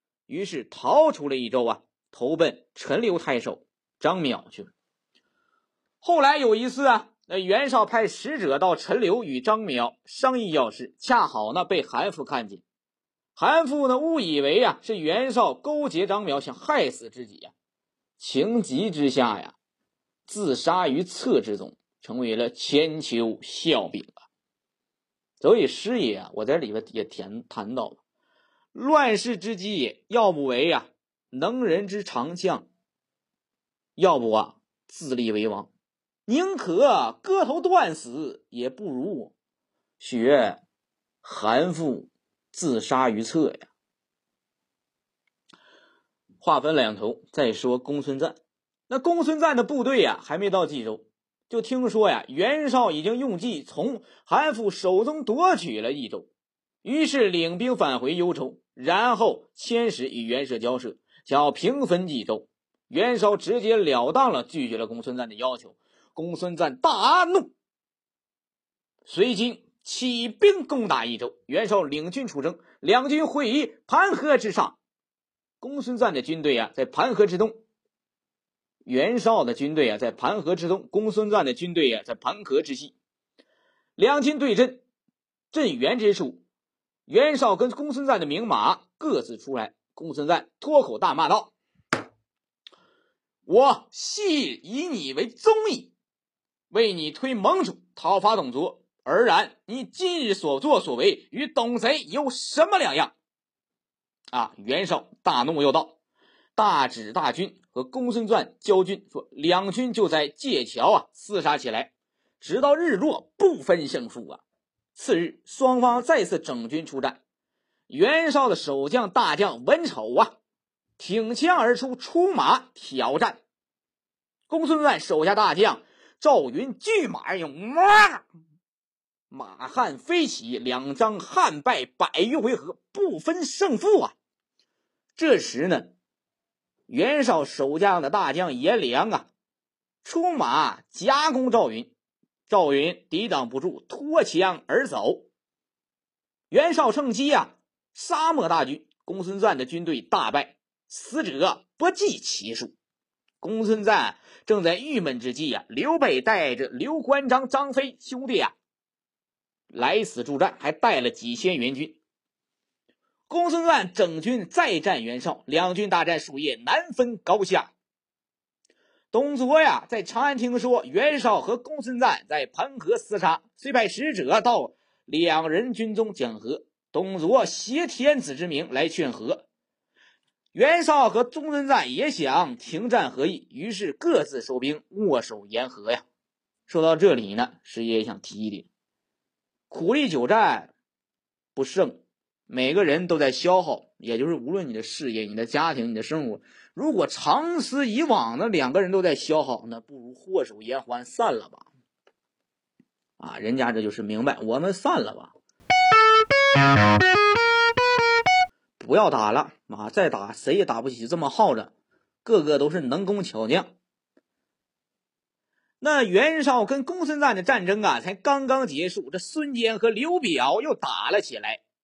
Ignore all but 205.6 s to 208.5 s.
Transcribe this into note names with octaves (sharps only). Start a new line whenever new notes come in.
F#5
A4
C#5
C#3
G#2
F#4
G#4
A#4
B4
A#4
F#5